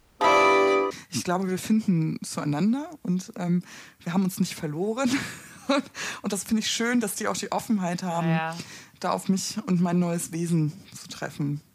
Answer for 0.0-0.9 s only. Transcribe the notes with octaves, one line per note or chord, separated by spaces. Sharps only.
F3 B3 D4 E4 G4 D5 B5 D#6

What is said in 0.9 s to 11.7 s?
ich glaube, wir finden zueinander und ähm, wir haben uns nicht verloren. und das finde ich schön, dass die auch die Offenheit haben, ja. da auf mich und mein neues Wesen zu treffen.